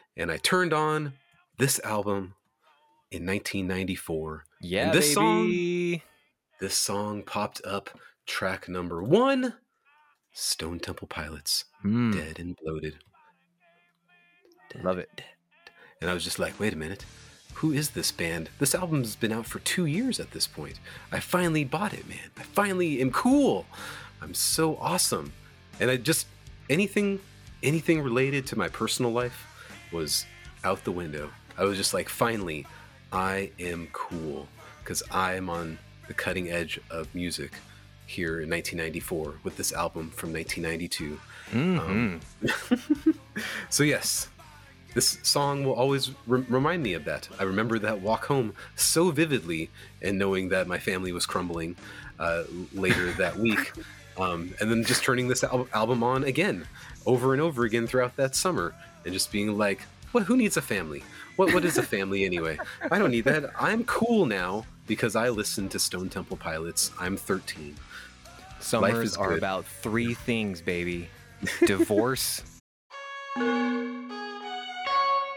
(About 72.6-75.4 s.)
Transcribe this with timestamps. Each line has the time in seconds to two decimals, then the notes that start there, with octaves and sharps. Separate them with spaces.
72.91 C#5
73.36 B3 A#4
74.09 G#4
74.43 F#5
74.87 C#5